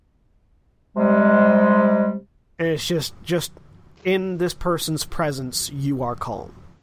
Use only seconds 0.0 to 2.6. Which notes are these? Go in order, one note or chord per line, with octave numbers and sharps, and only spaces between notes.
C3 G3 G#3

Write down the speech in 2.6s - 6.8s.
it's just just in this person's presence you are calm.